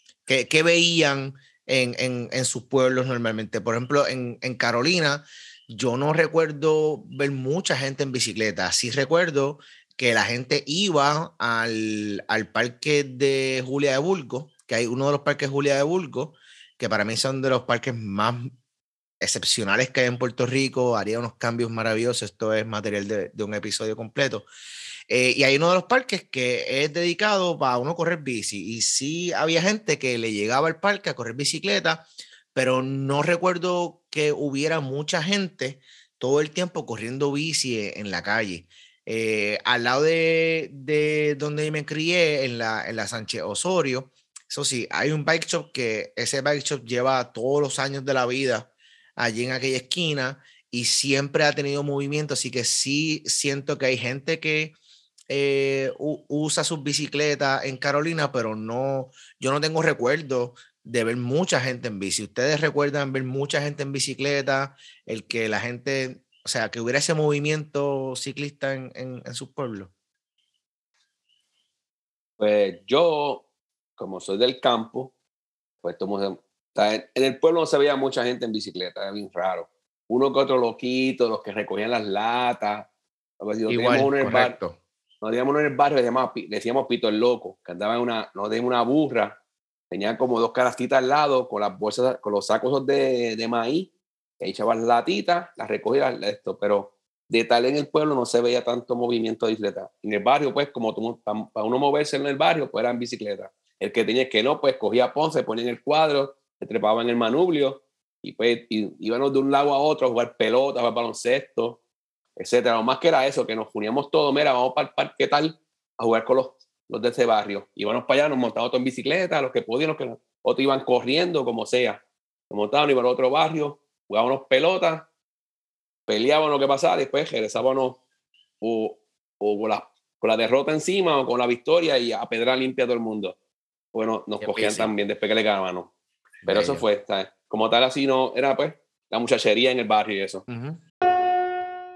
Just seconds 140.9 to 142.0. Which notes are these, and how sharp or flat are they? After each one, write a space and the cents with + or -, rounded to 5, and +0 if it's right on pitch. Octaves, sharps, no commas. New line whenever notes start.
F#4 -40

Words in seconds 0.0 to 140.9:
¿qué, veían en, sus pueblos normalmente? Por ejemplo, en, Carolina, yo no recuerdo ver mucha gente en bicicleta. Sí recuerdo que la gente iba al, al parque de Julia de Burgos, que hay uno de los parques Julia de Burgos, que para mí son de los parques más excepcionales que hay en Puerto Rico, haría unos cambios maravillosos. Esto es material de, un episodio completo. Eh, y hay uno de los parques que es dedicado para uno correr bici. Y sí había gente que le llegaba al parque a correr bicicleta, pero no recuerdo que hubiera mucha gente todo el tiempo corriendo bici en la calle. Eh, al lado de, de donde me crié, en la, en la Sánchez Osorio, eso sí, hay un bike shop que ese bike shop lleva todos los años de la vida allí en aquella esquina y siempre ha tenido movimiento, así que sí siento que hay gente que eh, usa sus bicicletas en Carolina, pero no, yo no tengo recuerdo de ver mucha gente en bici. ¿Ustedes recuerdan ver mucha gente en bicicleta? El que la gente, o sea, que hubiera ese movimiento ciclista en, en, en sus pueblos. Pues yo, como soy del campo, pues todo el mundo- o sea, en en el pueblo no se veía mucha gente en bicicleta, era bien raro. Uno que otro loquito, los que recogían las latas. Nosotros Igual, teníamos uno en el bar- correcto. Nos teníamos uno en el barrio, le Pi- le decíamos Pito el Loco, que andaba en una, nos teníamos una burra, tenía como dos carastitas al lado, con las bolsas, con los sacos de, de maíz, echabas latitas, las recogías, esto, pero de tal en el pueblo no se veía tanto movimiento de bicicleta. En el barrio, pues, como tú, para uno moverse en el barrio, pues eran bicicletas. El que tenía que no, pues cogía Ponce, ponía en el cuadro, se trepaba en el manubrio y pues íbamos de un lado a otro a jugar pelota, a jugar baloncesto, etcétera. Lo más que era eso, que nos uníamos todos, mira, vamos para el parque tal, a jugar con los, los de ese barrio. Íbamos para allá, nos montábamos todos en bicicleta, los que podían, los que otros iban corriendo, como sea. Nos montaban, iban a otro barrio, jugábamos pelota, peleábamos lo que pasaba, después regresábamos o, o con, la, con la derrota encima o con la victoria y a pedra limpia a todo el mundo. Bueno, nos cogían también después que le ganaban. Pero eso fue, como tal, así no, era pues la muchachería en el barrio y eso.